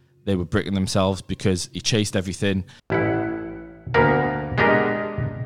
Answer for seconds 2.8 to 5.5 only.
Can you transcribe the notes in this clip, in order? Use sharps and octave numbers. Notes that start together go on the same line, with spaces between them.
A1 E4 F#5
D2 A#3 B3 A#4 B4
G#3 B3 D4 G4 A#4 D#5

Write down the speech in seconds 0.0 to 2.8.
They were bricking themselves because he chased everything.